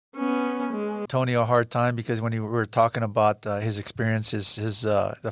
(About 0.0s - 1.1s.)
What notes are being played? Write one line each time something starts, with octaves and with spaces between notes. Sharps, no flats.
B3 C#4
G#3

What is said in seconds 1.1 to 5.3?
Tony a hard time because when we were talking about uh, his experiences, his uh, the